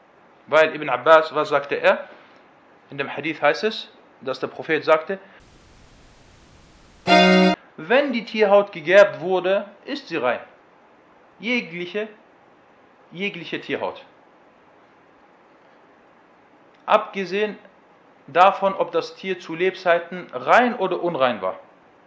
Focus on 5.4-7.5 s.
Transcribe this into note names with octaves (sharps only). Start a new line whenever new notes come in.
F#3 D#4 F5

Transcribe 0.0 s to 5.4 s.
Weil Ibn Abbas, was sagte er? In dem Hadith heißt es, dass der Prophet sagte,